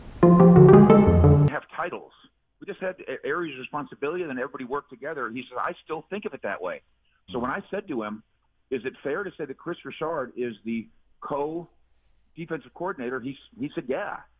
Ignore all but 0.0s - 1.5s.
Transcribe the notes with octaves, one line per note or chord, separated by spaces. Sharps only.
F3 F4
F3 G4
D3 F#4
G4
G#3 G#4
G#3 A4
F2
D3